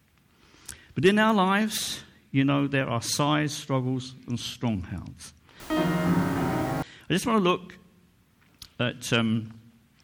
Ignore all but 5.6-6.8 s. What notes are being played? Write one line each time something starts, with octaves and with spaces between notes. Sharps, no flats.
D#4
F2 D#3 F#3 F4
G#1 F#2 C#3 F#3
C#2 C3 F#3 F4
D#4
D#3 C#4